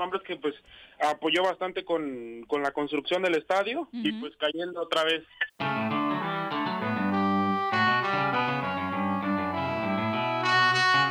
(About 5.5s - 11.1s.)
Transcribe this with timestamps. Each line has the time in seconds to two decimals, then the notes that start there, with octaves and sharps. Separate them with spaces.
5.61 C#3 A3
5.76 A2
5.90 D3 A3
6.11 F#3
6.21 E3 G3
6.51 D3 A3
6.66 F#3
6.81 A2 B3
6.96 G2
7.12 G4
7.72 A2 F#4
7.87 B2
8.03 G3
8.13 D3
8.17 C#3
8.33 B2 B3
8.48 C#3
8.62 F#2 C#4
8.77 F#2
8.92 G2 C#4
9.23 G2 D4
9.38 F#2
9.53 C#3 E4
9.65 B2
9.75 A2
9.83 G2
9.98 A2
10.13 B2
10.43 F#4
10.74 F#4
10.94 C#3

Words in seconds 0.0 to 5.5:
hombres que pues apoyó bastante con, con la construcción del estadio y pues cayendo otra vez